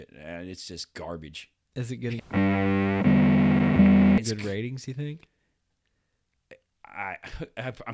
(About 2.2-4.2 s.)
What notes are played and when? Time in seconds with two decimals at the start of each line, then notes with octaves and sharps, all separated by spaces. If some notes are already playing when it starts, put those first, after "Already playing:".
2.34 G2 G3 D4
3.04 E2 D3 G3 B3
3.75 E2 E3 G3 B3